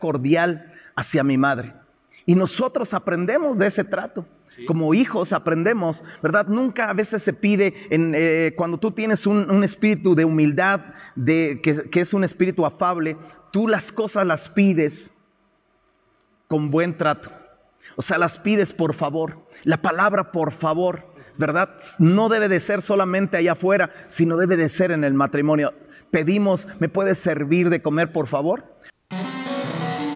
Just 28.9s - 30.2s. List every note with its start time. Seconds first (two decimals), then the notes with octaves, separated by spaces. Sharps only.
29.12 F#3 G3
29.24 C4
29.46 B3 C#5
29.64 C3 E3
29.81 A#4 F#5
29.98 D4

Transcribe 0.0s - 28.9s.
cordial hacia mi madre. Y nosotros aprendemos de ese trato. Como hijos aprendemos, ¿verdad? Nunca a veces se pide, en, eh, cuando tú tienes un, un espíritu de humildad, de, que, que es un espíritu afable, tú las cosas las pides con buen trato. O sea, las pides por favor. La palabra por favor, ¿verdad? No debe de ser solamente allá afuera, sino debe de ser en el matrimonio. Pedimos, ¿me puedes servir de comer por favor?